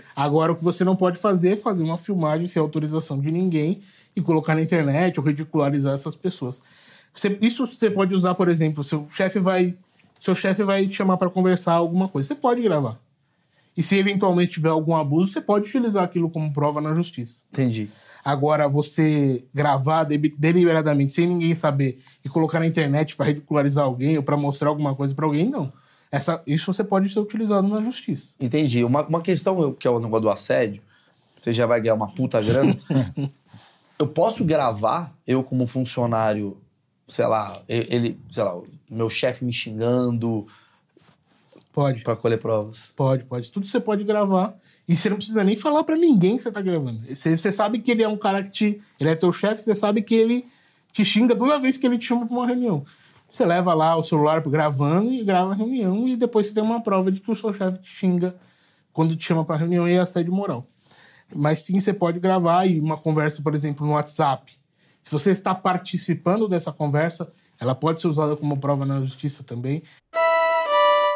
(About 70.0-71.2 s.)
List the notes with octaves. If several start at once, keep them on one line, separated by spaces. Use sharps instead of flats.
E5 B5
D5 B5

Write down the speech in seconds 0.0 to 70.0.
Agora, o que você não pode fazer é fazer uma filmagem sem autorização de ninguém e colocar na internet ou ridicularizar essas pessoas. Você- isso você pode usar, por exemplo, seu chefe vai. Seu chefe vai te chamar para conversar alguma coisa. Você pode gravar. E se eventualmente tiver algum abuso, você pode utilizar aquilo como prova na justiça. Entendi. Agora, você gravar de- deliberadamente, sem ninguém saber, e colocar na internet para ridicularizar alguém ou para mostrar alguma coisa para alguém, não. Essa, isso você pode ser utilizado na justiça. Entendi. Uma, uma questão que é o negócio do assédio, você já vai ganhar uma puta grana. eu posso gravar, eu como funcionário, sei lá, ele, sei lá, meu chefe me xingando Pode. pra colher provas. Pode, pode. Tudo você pode gravar. E você não precisa nem falar pra ninguém que você tá gravando. Você, você sabe que ele é um cara que te. Ele é teu chefe, você sabe que ele te xinga toda vez que ele te chama pra uma reunião. Você leva lá o celular gravando e grava a reunião, e depois você tem uma prova de que o seu chefe te xinga quando te chama pra reunião e é assédio moral. Mas sim, você pode gravar e uma conversa, por exemplo, no WhatsApp. Se você está participando dessa conversa, ela pode ser usada como prova na justiça também.